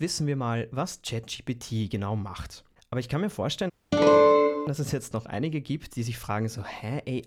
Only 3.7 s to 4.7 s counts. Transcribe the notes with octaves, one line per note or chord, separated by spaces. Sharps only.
D4 A4 B4 C5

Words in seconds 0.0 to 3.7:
wissen wir mal, was ChatGPT genau macht. Aber ich kann mir vorstellen,